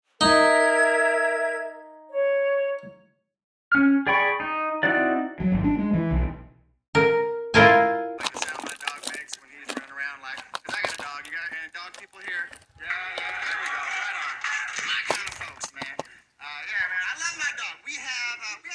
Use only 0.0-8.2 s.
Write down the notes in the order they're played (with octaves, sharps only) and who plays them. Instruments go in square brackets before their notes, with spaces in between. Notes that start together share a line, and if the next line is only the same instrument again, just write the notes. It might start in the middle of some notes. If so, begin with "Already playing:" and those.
[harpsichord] D#4 [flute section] A#4 E5 G#6
[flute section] C#5
[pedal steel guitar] C#4 F6
G#4 D5 G5 B5 C#6
D#4
C4 D#4 E4 F#4 D5
[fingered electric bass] F#3
G#1
D4
G#3
E3
B1
[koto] A#4
E4 F4 A#4 G#5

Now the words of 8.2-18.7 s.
like the sound my dog makes when he's running around. Like, cause I got a dog. You got any dog people here? Yeah, yeah. There we go. Right on. My kind of folks, man. Uh, yeah, man. I love my dog. We have uh, we